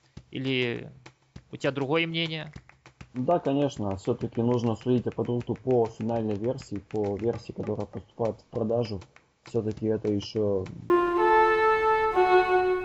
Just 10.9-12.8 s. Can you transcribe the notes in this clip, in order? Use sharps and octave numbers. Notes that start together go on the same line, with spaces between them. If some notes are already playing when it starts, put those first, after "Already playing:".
Already playing: F4
A4
F#4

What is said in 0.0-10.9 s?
Или у тебя другое мнение? Да, конечно, все-таки нужно судить о продукту по финальной версии, по версии, которая поступает в продажу. Все-таки это еще